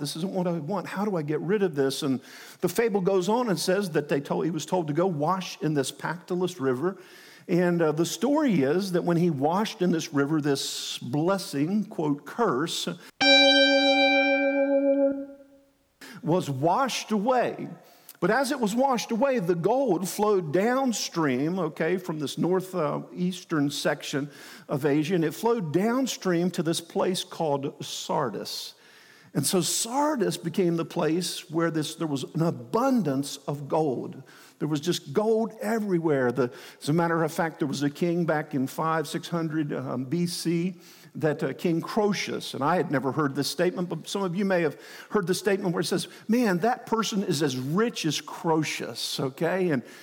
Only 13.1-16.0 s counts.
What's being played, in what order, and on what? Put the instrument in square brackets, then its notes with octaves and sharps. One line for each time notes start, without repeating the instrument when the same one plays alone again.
[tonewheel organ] C#4 [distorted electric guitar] G5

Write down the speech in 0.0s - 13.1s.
This isn't what I want. How do I get rid of this? And the fable goes on and says that they told, he was told to go wash in this Pactolus River. And uh, the story is that when he washed in this river, this blessing, quote, curse,